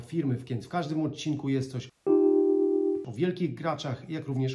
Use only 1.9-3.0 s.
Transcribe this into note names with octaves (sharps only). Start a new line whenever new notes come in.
D#4 F4 G4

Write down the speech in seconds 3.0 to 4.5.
o wielkich graczach, jak również